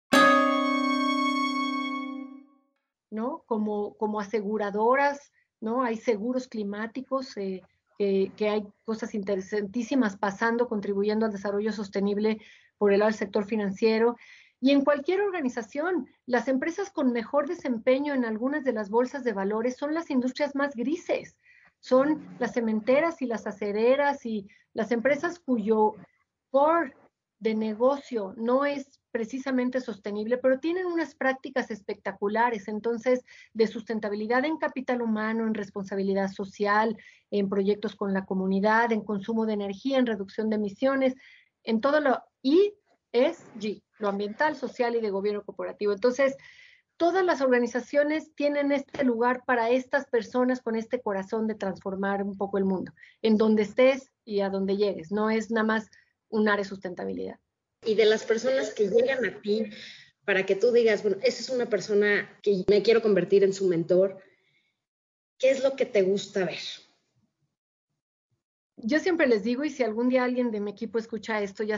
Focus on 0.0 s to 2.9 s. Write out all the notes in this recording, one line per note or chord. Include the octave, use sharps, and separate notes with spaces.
C4 D4 C#5 D#5 C#6 D#6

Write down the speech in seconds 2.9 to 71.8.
¿no? Como, como aseguradoras, ¿no? Hay seguros climáticos, eh, que, hay cosas interesantísimas pasando, contribuyendo al desarrollo sostenible por el lado del sector financiero. Y en cualquier organización, las empresas con mejor desempeño en algunas de las bolsas de valores son las industrias más grises, son las cementeras y las acereras y las empresas cuyo core de negocio no es precisamente sostenible, pero tienen unas prácticas espectaculares, entonces, de sustentabilidad en capital humano, en responsabilidad social, en proyectos con la comunidad, en consumo de energía, en reducción de emisiones, en todo lo ESG, lo ambiental, social y de gobierno corporativo. Entonces, todas las organizaciones tienen este lugar para estas personas con este corazón de transformar un poco el mundo, en donde estés y a donde llegues. No es nada más un área de sustentabilidad y de las personas que llegan a ti para que tú digas, bueno, esa es una persona que me quiero convertir en su mentor, ¿qué es lo que te gusta ver? Yo siempre les digo, y si algún día alguien de mi equipo escucha esto, ya